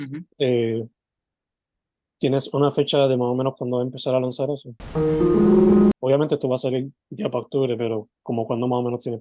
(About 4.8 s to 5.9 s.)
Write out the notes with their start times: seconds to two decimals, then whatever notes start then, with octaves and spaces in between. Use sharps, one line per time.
4.95 D#3
5.20 F3
5.34 G#3
5.44 F#3
5.68 G#3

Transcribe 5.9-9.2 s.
Obviamente esto va a salir ya para octubre, pero como cuándo más o menos tienes